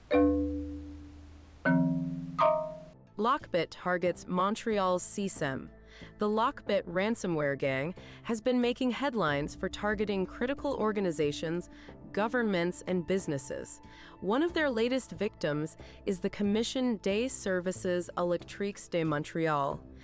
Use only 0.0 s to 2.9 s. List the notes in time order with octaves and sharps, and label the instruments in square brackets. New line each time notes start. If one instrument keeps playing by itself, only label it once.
[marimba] D#2 D4 B4 D5
D#3 F3 C4
D#5 E5 A#5 C6 D6 D#6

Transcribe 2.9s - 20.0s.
Lockbit targets Montreal's CSEM. The Lockbit ransomware gang has been making headlines for targeting critical organizations, governments, and businesses. One of their latest victims is the Commission des Services Électriques de Montréal,